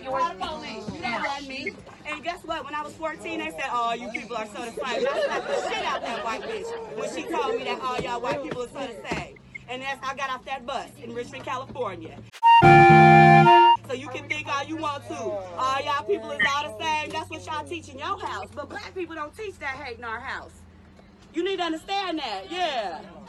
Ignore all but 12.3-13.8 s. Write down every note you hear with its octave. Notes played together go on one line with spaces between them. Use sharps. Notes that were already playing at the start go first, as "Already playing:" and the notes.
A#5
A1 D3 F4 G5
D#3 A3
A#5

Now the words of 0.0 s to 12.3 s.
your Call the police. You don't run me. And guess what? When I was 14, they said, oh, you people are so the same. I slapped the shit out that white bitch when she told me that all y'all white people are so the same. And that's I got off that bus in Richmond, California.